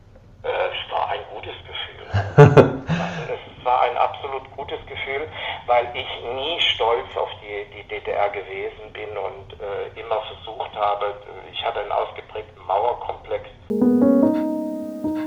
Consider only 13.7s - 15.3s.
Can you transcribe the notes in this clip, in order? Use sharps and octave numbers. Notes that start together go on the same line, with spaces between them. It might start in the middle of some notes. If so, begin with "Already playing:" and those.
Already playing: G#3 A#3
B3
C#4
D#4
D#4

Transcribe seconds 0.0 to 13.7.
Äh, es war ein gutes Gefühl. war ein absolut gutes Gefühl, weil ich nie stolz auf die, die DDR gewesen bin und äh, immer versucht habe, ich hatte einen ausgeprägten Mauerkomplex